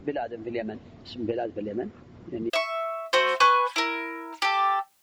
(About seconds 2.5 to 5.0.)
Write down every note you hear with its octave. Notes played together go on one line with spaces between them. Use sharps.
E5 C#6
A3 F#4 C5
B4 G#5 C#6 F#6
E4 A#4
G4 A4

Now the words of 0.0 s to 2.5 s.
بلاد في اليمن اسم بلاد في اليمن يعني